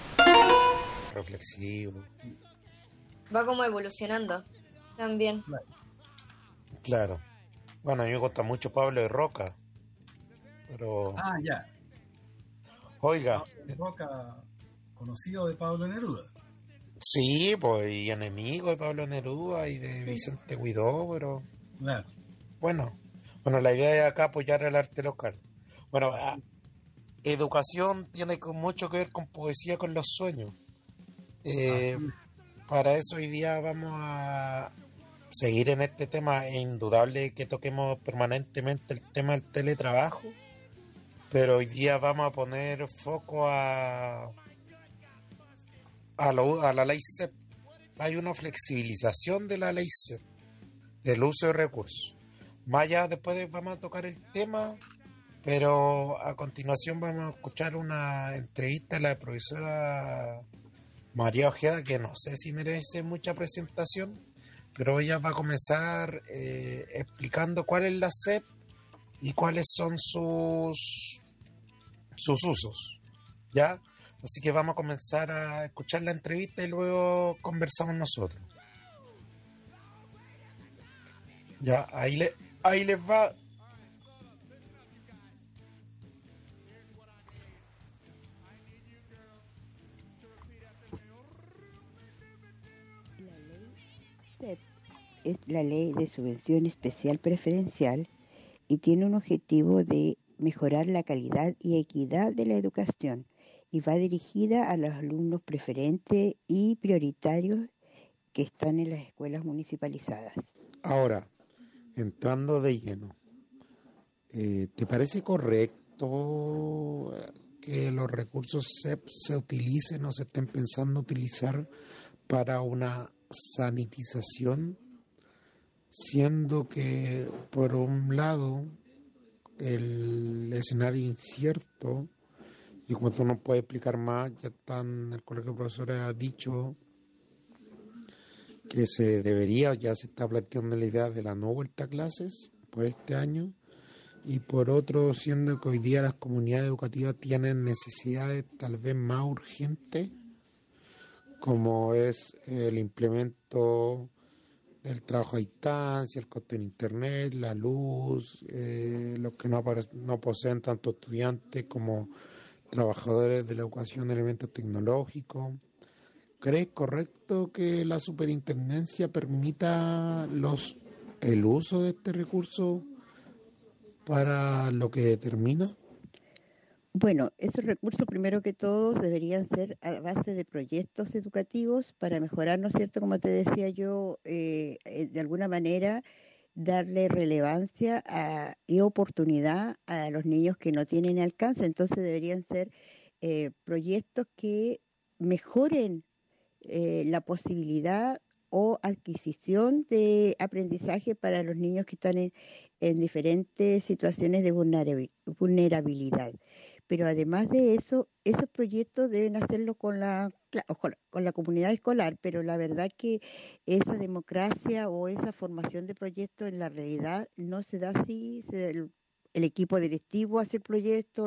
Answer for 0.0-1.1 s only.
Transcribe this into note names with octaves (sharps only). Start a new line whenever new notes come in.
F5
F4
A#4
F#4
B4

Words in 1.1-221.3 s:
reflexivo. Va como evolucionando también. Claro. Bueno, a mí me gusta mucho Pablo de Roca. Pero, Ah, ya. oiga, Pablo Roca, conocido de Pablo Neruda. Sí, pues, y enemigo de Pablo Neruda y de Vicente Guidó, pero Claro. bueno. Bueno, la idea es acá apoyar el arte local. Bueno, ah, educación tiene con- mucho que ver con poesía, con los sueños. Eh, para eso hoy día vamos a seguir en este tema. Es indudable que toquemos permanentemente el tema del teletrabajo, pero hoy día vamos a poner foco a, a, la ley CEP. Hay una flexibilización de la ley CEP, del uso de recursos. Más allá después de- vamos a tocar el tema, pero a continuación vamos a escuchar una entrevista a la profesora María Ojeda, que no sé si merece mucha presentación, pero ella va a comenzar eh, explicando cuál es la CEP y cuáles son sus, sus usos. ¿Ya? Así que vamos a comenzar a escuchar la entrevista y luego conversamos nosotros. Ya, ahí, le, ahí les va. La es la ley de subvención especial preferencial y tiene un objetivo de mejorar la calidad y equidad de la educación y va dirigida a los alumnos preferentes y prioritarios que están en las escuelas municipalizadas. Ahora, entrando de lleno, eh, ¿te parece correcto eh, que los recursos CEP se utilicen o se estén pensando utilizar para una sanitización? Siendo que, por un lado, el escenario incierto, y tú no puedes explicar más, ya están, el colegio de profesores ha dicho que se debería, ya se está planteando la idea de la no vuelta a clases por este año, y por otro, siendo que hoy día las comunidades educativas tienen necesidades tal vez más urgentes, como es el implemento del trabajo a distancia, el costo en internet, la luz, eh, los que no, no poseen tanto estudiantes como trabajadores de la educación de elementos tecnológicos. ¿Crees correcto que la superintendencia permita los el uso de este recurso para lo que determina? Bueno, esos recursos, primero que todo, deberían ser a base de proyectos educativos para mejorar, ¿no es cierto? Como te decía yo, eh, eh, de alguna manera darle relevancia y oportunidad a los niños que no tienen alcance. Entonces deberían ser eh, proyectos que mejoren eh, la posibilidad o adquisición de aprendizaje para los niños que están en, en diferentes situaciones de vulnerabi- vulnerabilidad. Pero además de eso, esos proyectos deben hacerlo con la, con la comunidad escolar, pero la verdad que esa democracia o esa formación de proyectos en la realidad no se da así. se- el, el equipo directivo hace el proyecto,